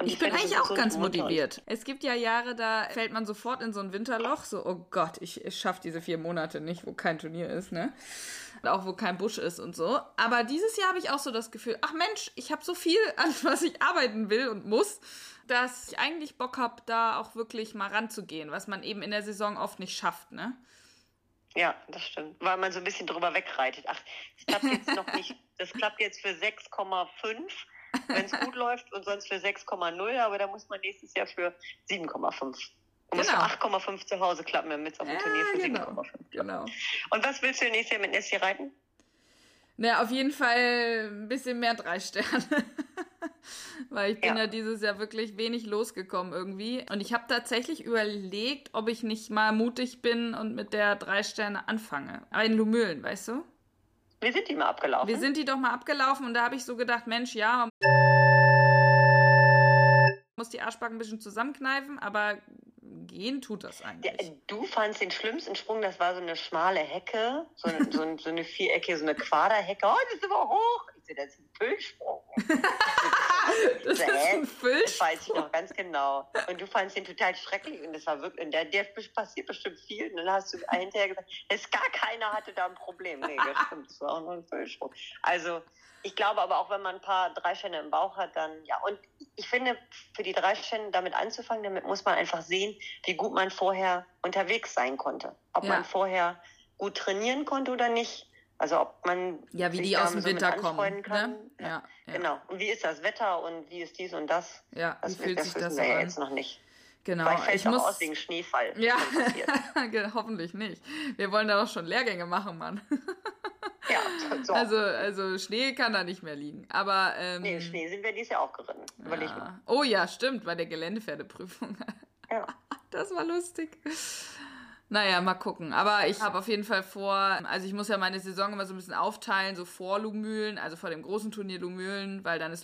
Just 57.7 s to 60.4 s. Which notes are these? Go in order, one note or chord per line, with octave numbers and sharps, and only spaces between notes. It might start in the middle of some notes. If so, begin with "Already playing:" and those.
C3 C#5 D5 A5 A6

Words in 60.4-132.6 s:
muss die Arschbacken ein bisschen zusammenkneifen, aber gehen tut das eigentlich. Der, du fandst den schlimmsten Sprung, das war so eine schmale Hecke, so, so, so eine viereckige, so eine Quaderhecke. Oh, das ist aber hoch. So, das ist ein Füllsprung. das ist ein Das Fisch. weiß ich noch ganz genau. Und du fandst ihn total schrecklich und das war wirklich, und der, der passiert bestimmt viel. Und dann hast du hinterher gesagt, es gar keiner hatte da ein Problem. Nee, das stimmt, das war auch nur ein Füllsprung. Also, ich glaube aber auch, wenn man ein paar Dreischände im Bauch hat, dann, ja. Und ich finde, für die Dreischände damit anzufangen, damit muss man einfach sehen, wie gut man vorher unterwegs sein konnte. Ob Ja. man vorher gut trainieren konnte oder nicht. Also, ob man Ja, wie sich die aus dem so Winter kommen, Kann. ne? Ja, ja. Genau. Und wie ist das Wetter und wie ist dies und das? Ja, das, wie fühlt das sich das wir ja an? jetzt noch nicht. Genau. Vielleicht fällt ich muss aus wegen Schneefall. Ja, hoffentlich nicht. Wir wollen da doch schon Lehrgänge machen, Mann. ja, so. Also, also Schnee kann da nicht mehr liegen. Aber ähm, nee, Schnee sind wir dieses Jahr auch geritten. Überleg mal. ja. Oh ja, stimmt, bei der Geländepferdeprüfung. Ja. Das war lustig. Naja, mal gucken. Aber ich habe auf jeden Fall vor, also ich muss ja meine Saison immer so ein bisschen aufteilen, so vor Lumülen, also vor dem großen Turnier Lumülen, weil dann ist